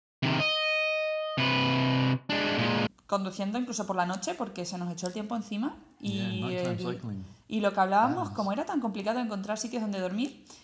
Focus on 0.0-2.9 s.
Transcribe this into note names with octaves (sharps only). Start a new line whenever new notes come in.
C3 D#3
D#5
C3 B4
G#3 D4
A#2 G#3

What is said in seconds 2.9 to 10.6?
conduciendo incluso por la noche porque se nos echó el tiempo encima y, Yeah, el- y lo que hablábamos, como era tan complicado encontrar sitios donde dormir,